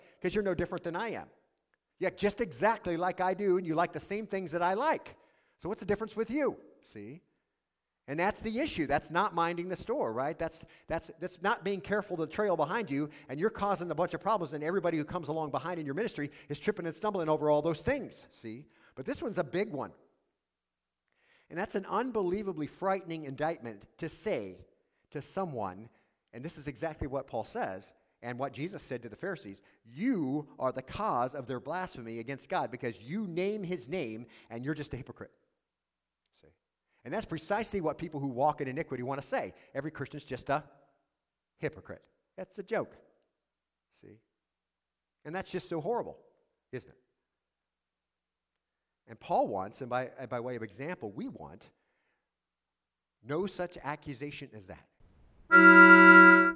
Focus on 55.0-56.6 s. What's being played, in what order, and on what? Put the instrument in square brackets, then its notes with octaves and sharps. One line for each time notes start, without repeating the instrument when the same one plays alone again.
[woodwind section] F#3 E4 F6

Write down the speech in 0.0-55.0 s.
Because you're no different than I am. You act just exactly like I do, and you like the same things that I like. So what's the difference with you? See? And that's the issue. That's not minding the store, right? That's, that's, that's not being careful to trail behind you, and you're causing a bunch of problems, and everybody who comes along behind in your ministry is tripping and stumbling over all those things, see? But this one's a big one. And that's an unbelievably frightening indictment to say to someone, and this is exactly what Paul says, and what Jesus said to the Pharisees you are the cause of their blasphemy against God because you name his name and you're just a hypocrite. See? And that's precisely what people who walk in iniquity want to say. Every Christian's just a hypocrite. That's a joke. See? And that's just so horrible, isn't it? And Paul wants, and by, by way of example, we want no such accusation as that.